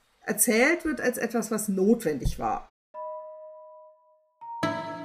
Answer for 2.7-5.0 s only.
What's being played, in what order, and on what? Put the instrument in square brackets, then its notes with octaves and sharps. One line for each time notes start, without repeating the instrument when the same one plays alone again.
[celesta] D#5 B5
A#5
[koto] E4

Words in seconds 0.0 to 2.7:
erzählt wird als etwas, was notwendig war.